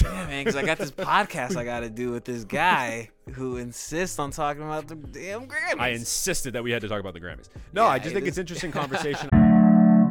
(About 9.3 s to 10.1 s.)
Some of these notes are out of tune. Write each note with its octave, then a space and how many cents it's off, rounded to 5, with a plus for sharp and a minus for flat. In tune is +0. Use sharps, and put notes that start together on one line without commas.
D3 +10 F#3 -20 A3 +0